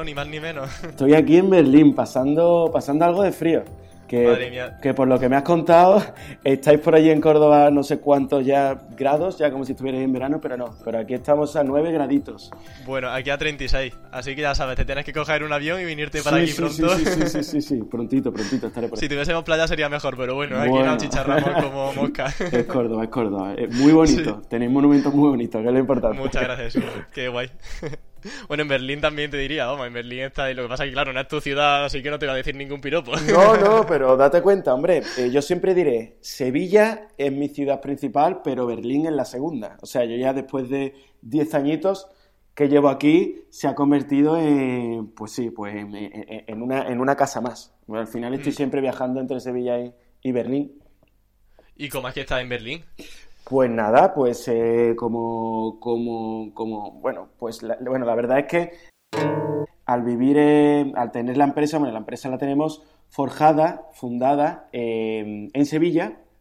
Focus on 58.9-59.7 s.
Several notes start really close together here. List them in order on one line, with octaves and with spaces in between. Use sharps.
A2 D#3 D3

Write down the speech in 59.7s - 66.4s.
al vivir, al tener la empresa, bueno, la empresa la tenemos forjada, fundada en Sevilla,